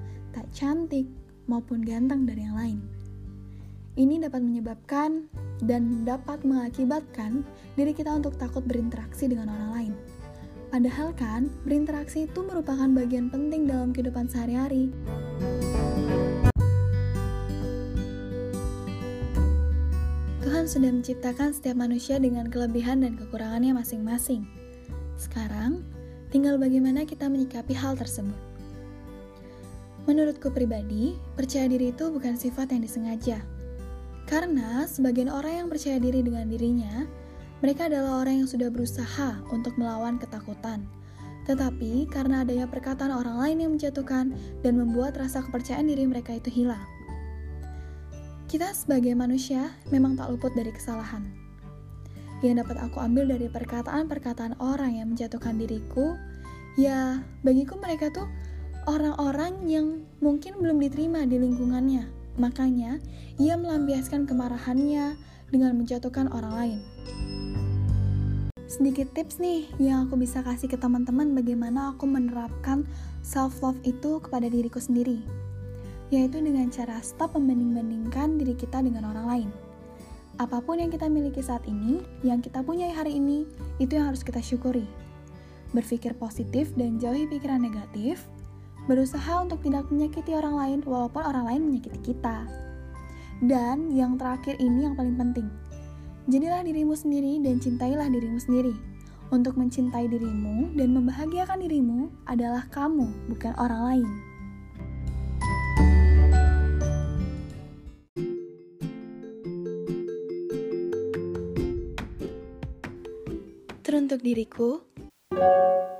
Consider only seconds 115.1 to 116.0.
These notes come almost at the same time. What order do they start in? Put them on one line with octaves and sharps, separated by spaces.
G4 C#5 F#5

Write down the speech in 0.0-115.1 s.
tak cantik, maupun ganteng dari yang lain. Ini dapat menyebabkan dan dapat mengakibatkan diri kita untuk takut berinteraksi dengan orang lain. Padahal kan, berinteraksi itu merupakan bagian penting dalam kehidupan sehari-hari. Tuhan sudah menciptakan setiap manusia dengan kelebihan dan kekurangannya masing-masing. Sekarang, tinggal bagaimana kita menyikapi hal tersebut. Menurutku pribadi, percaya diri itu bukan sifat yang disengaja. Karena sebagian orang yang percaya diri dengan dirinya, mereka adalah orang yang sudah berusaha untuk melawan ketakutan. Tetapi karena adanya perkataan orang lain yang menjatuhkan dan membuat rasa kepercayaan diri mereka itu hilang. Kita sebagai manusia memang tak luput dari kesalahan. Yang dapat aku ambil dari perkataan-perkataan orang yang menjatuhkan diriku, ya bagiku mereka tuh orang-orang yang mungkin belum diterima di lingkungannya. Makanya, ia melampiaskan kemarahannya dengan menjatuhkan orang lain. Sedikit tips nih yang aku bisa kasih ke teman-teman bagaimana aku menerapkan self-love itu kepada diriku sendiri yaitu dengan cara stop membanding-bandingkan diri kita dengan orang lain. Apa pun yang kita miliki saat ini, yang kita punya hari ini, itu yang harus kita syukuri. Berpikir positif dan jauhi pikiran negatif, berusaha untuk tidak menyakiti orang lain walaupun orang lain menyakiti kita. Dan yang terakhir ini yang paling penting. Jadilah dirimu sendiri dan cintailah dirimu sendiri. Untuk mencintai dirimu dan membahagiakan dirimu adalah kamu, bukan orang lain. Teruntuk diriku,